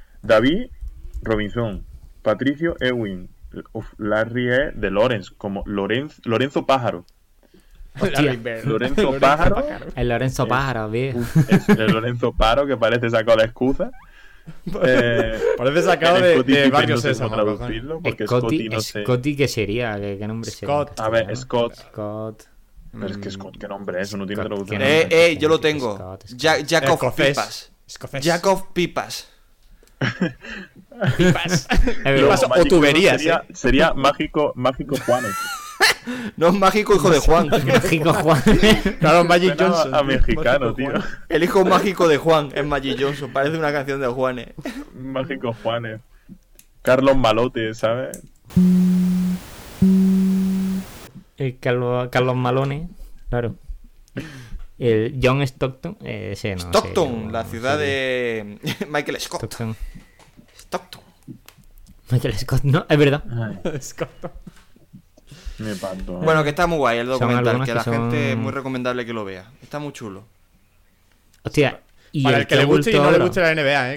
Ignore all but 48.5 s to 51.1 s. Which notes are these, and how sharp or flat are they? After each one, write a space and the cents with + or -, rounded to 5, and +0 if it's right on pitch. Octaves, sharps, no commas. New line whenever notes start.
F#3 -30
F#3 +45